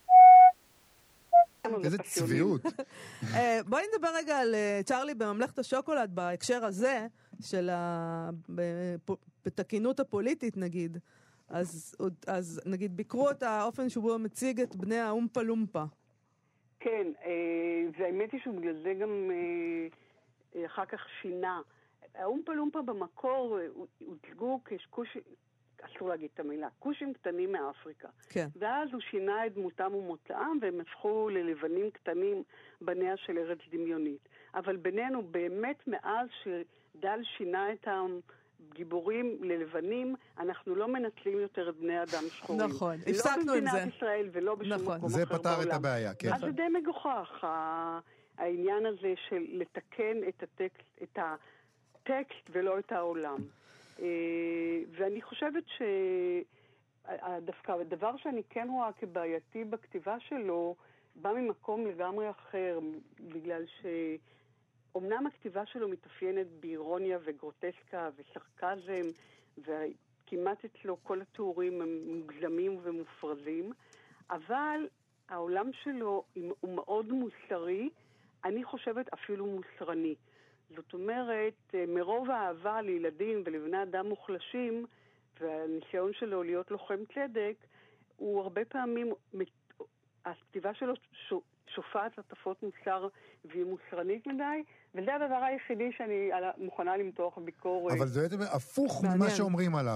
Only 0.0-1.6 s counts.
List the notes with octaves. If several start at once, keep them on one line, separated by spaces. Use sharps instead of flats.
F#5
F5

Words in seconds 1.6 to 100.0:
איזה צביעות. בואי נדבר רגע על אה, צ'ארלי בממלכת השוקולד בהקשר הזה, של ה... בתקינות הפוליטית נגיד. אז, אז נגיד ביקרו את האופן שבו הוא מציג את בני האומפה לומפה. כן, אה, והאמת היא שבגלל זה גם אה, אה, אחר כך שינה. האומפה לומפה במקור אה, הוצגו כשקוש... אסור להגיד את המילה, כושים קטנים מאפריקה. כן. ואז הוא שינה את דמותם ומוצאם, והם הפכו ללבנים קטנים בניה של ארץ דמיונית. אבל בינינו, באמת מאז שדל שינה את הגיבורים ללבנים, אנחנו לא מנצלים יותר את בני אדם שחורים. נכון, הפסקנו עם לא זה. במדינת ישראל ולא בשום נכון. מקום זה אחר פתר את בעולם. הבעיה, כן. אז זה די מגוחך, העניין הזה של לתקן את הטקסט, את הטקסט ולא את העולם. אה, ואני חושבת שדווקא הדבר שאני כן רואה כבעייתי בכתיבה שלו, בא ממקום לגמרי אחר, בגלל שאומנם הכתיבה שלו מתאפיינת באירוניה וגרוטסקה וסרקזם, וכמעט אצלו כל התיאורים הם מוגזמים ומופרזים, אבל העולם שלו הוא מאוד מוסרי, אני חושבת אפילו מוסרני. זאת אומרת, מרוב האהבה לילדים ולבני אדם מוחלשים, והניסיון שלו להיות לוחם צדק, הוא הרבה פעמים, הכתיבה שלו שופעת הטפות מוסר והיא מוסרנית מדי, וזה הדבר היחידי שאני מוכנה למתוח ביקורת. אבל זה בעצם הפוך מעניין. ממה שאומרים עליו.